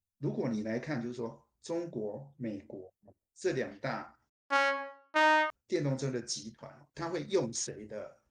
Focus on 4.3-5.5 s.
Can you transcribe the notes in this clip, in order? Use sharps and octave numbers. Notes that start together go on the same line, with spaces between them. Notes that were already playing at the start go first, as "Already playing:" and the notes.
C#4
D#4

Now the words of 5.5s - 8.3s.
电动车的集团，它会用谁的？